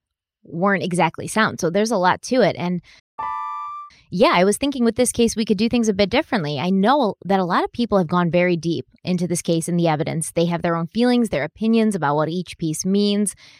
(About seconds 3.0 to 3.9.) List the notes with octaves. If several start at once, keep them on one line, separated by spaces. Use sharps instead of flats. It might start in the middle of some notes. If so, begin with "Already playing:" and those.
A5 B5 D6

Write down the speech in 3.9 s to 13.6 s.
yeah, I was thinking with this case, we could do things a bit differently. I know that a lot of people have gone very deep into this case and the evidence. They have their own feelings, their opinions about what each piece means